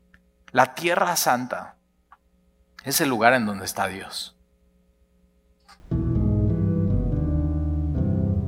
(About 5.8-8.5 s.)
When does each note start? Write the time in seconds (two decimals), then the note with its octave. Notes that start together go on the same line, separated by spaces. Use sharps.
5.91 A#1 E2 B2 E3
6.15 B1 G#2 G#3
6.48 G2 E3
6.87 F#1 B2
7.12 D#2 D3
7.95 E2 G2 C3